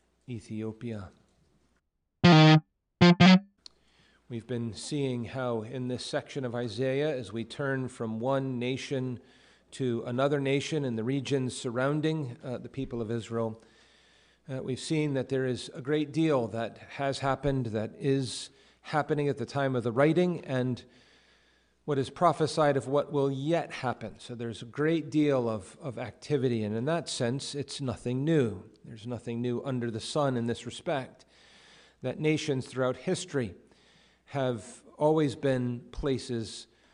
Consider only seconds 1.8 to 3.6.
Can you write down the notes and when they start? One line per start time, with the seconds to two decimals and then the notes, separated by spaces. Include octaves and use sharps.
2.24 F3
2.32 D#3
3.02 F3
3.21 F3
3.26 F#3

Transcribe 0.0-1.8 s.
Ethiopia.